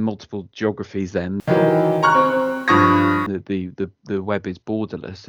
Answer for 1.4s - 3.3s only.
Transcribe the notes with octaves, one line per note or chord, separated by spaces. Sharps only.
D#3 E3 F#3
A#5 C#6 F6 F#6
C4
G2 F3 C#6 D#6 A#6